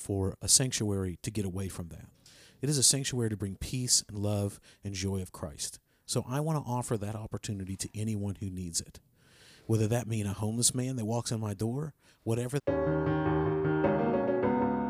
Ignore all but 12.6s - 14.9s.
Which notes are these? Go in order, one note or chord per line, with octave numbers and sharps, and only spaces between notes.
D#2 C#4
D#3
D#3
D#2
D#2
D#3
C#2 C#4
B2 A#3
C#4
B2 C#4
C#2 B3
C#2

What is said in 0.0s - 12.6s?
for a sanctuary to get away from that. It is a sanctuary to bring peace and love and joy of Christ. So I want to offer that opportunity to anyone who needs it. Whether that mean a homeless man that walks in my door, whatever